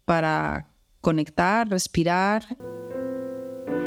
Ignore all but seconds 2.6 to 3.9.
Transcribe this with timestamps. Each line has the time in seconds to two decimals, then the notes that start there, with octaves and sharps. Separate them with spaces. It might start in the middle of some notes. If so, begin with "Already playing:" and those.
Already playing: A2 F3 B3
2.91 C4
3.67 D3 F3 B3 D4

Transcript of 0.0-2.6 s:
para conectar, respirar